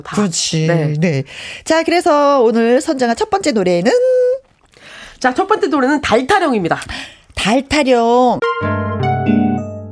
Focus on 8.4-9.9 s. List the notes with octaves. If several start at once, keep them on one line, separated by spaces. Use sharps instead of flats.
A#4 C6 F6
G2 G#3 A3
C3 F#5
G#3 A#3 D4 E7
D#5